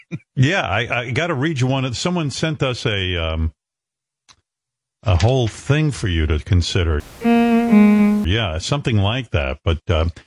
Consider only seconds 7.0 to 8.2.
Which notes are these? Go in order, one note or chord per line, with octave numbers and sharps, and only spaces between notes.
A#3
G#3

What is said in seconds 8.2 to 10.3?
Yeah, something like that. But um,